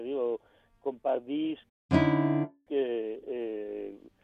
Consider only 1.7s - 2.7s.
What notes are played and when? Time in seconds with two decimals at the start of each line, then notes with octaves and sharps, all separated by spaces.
1.91 D3 C#4 D#4 E4